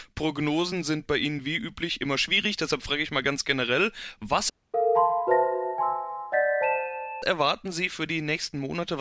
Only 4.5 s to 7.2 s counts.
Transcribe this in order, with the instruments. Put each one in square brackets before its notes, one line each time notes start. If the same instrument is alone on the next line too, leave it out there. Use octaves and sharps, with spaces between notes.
[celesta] A4 A#4 F5
F5 A5 B5 C6
F#4 B4 C5 E5 A5 A#6
G#5 C6 E6
D5 D#5 F#5 G6 A6 B6
C5 A5 D#7 E7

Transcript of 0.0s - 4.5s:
Prognosen sind bei Ihnen wie üblich immer schwierig, deshalb frage ich mal ganz generell, was